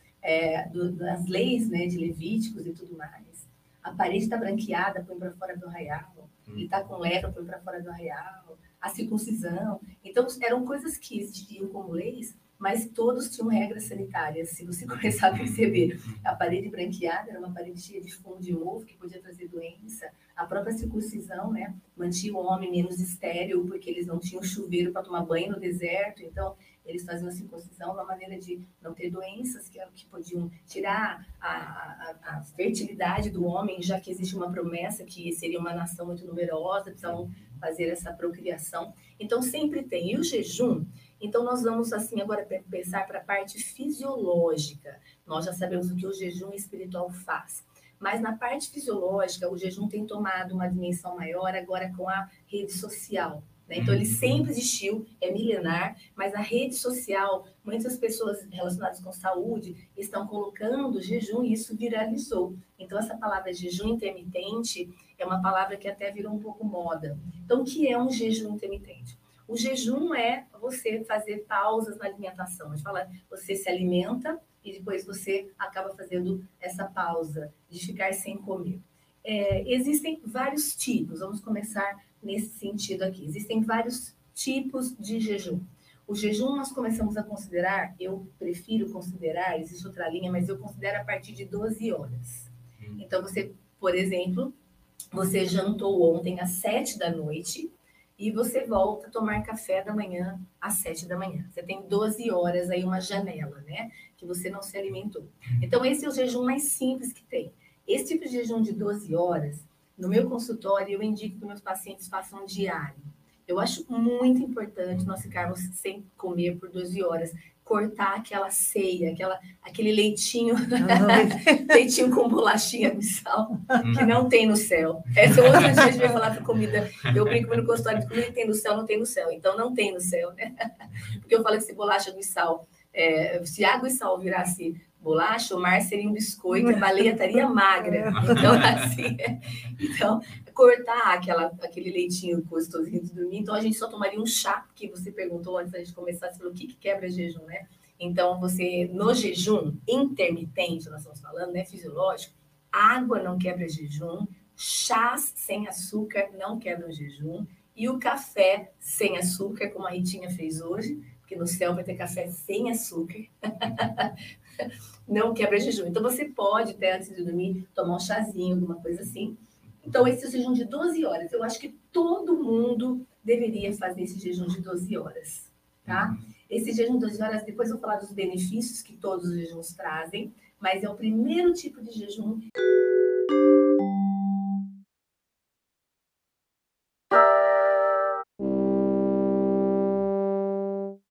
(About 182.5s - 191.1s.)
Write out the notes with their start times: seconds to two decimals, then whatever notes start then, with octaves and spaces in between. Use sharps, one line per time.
182.55 F#4 G#4 B4
183.29 D4 G4 C5
183.79 G3
187.11 G4 A#4 D5 E5
188.41 C2 G3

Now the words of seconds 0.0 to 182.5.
é, do, das leis né, de Levíticos e tudo mais. A parede está branqueada, põe para fora do arraial. Hum. Ele está com lepra, põe para fora do arraial. A circuncisão. Então, eram coisas que existiam como leis, mas todos tinham regras sanitárias. Se você começar a perceber, a parede branqueada era uma parede cheia de fumo de ovo que podia trazer doença. A própria circuncisão, né, mantinha o homem menos estéril porque eles não tinham chuveiro para tomar banho no deserto. Então, eles faziam a circuncisão uma maneira de não ter doenças que, que podiam tirar a, a, a, fertilidade do homem, já que existe uma promessa que seria uma nação muito numerosa, precisavam fazer essa procriação. Então, sempre tem. E o jejum então, nós vamos, assim, agora pensar para a parte fisiológica. Nós já sabemos o que o jejum espiritual faz. Mas na parte fisiológica, o jejum tem tomado uma dimensão maior agora com a rede social. Né? Então, ele uhum. sempre existiu, é milenar, mas a rede social, muitas pessoas relacionadas com saúde estão colocando jejum e isso viralizou. Então, essa palavra jejum intermitente é uma palavra que até virou um pouco moda. Então, o que é um jejum intermitente? O jejum é você fazer pausas na alimentação. A gente fala, você se alimenta e depois você acaba fazendo essa pausa de ficar sem comer. É, existem vários tipos, vamos começar nesse sentido aqui. Existem vários tipos de jejum. O jejum nós começamos a considerar, eu prefiro considerar, existe outra linha, mas eu considero a partir de 12 horas. Hum. Então, você, por exemplo, você jantou ontem às 7 da noite, e você volta a tomar café da manhã às 7 da manhã. Você tem 12 horas aí, uma janela, né? Que você não se alimentou. Então, esse é o jejum mais simples que tem. Esse tipo de jejum de 12 horas, no meu consultório, eu indico que meus pacientes façam diário. Eu acho muito importante nós ficarmos sem comer por 12 horas cortar aquela ceia, aquela, aquele leitinho, leitinho com bolachinha de sal, que não tem no céu. Essa é outra gente vai falar de comida. Eu brinco no consultório de comida tem no céu, não tem no céu. Então não tem no céu, né? Porque eu falo que se bolacha de sal, é, se água e sal virasse bolacha, o mar seria um biscoito, a baleia estaria magra. Então, assim, é, então, cortar aquela, aquele leitinho gostosinho de dormir. Então, a gente só tomaria um chá, que você perguntou antes da gente começar, você falou o que, que quebra jejum, né? Então, você, no jejum intermitente, nós estamos falando, né, fisiológico, água não quebra jejum, chás sem açúcar não quebram jejum, e o café sem açúcar, como a Ritinha fez hoje, porque no céu vai ter café sem açúcar. não quebra jejum. Então, você pode, até antes de dormir, tomar um chazinho, alguma coisa assim. Então, esse é o jejum de 12 horas. Eu acho que todo mundo deveria fazer esse jejum de 12 horas, tá? Uhum. Esse jejum de 12 horas, depois eu vou falar dos benefícios que todos os jejuns trazem, mas é o primeiro tipo de jejum.